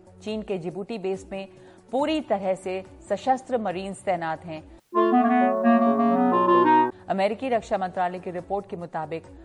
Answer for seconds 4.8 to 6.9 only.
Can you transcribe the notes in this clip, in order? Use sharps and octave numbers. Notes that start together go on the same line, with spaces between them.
A3 F4
B3
A3
A#3
B3
F#3
A3 A#3
A#3
C#3
A#3
F#3
B3
B2 F4
F4
B2
D#4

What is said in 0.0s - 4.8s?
चीन के जिबूटी बेस में पूरी तरह से सशस्त्र मरीन्स तैनात हैं।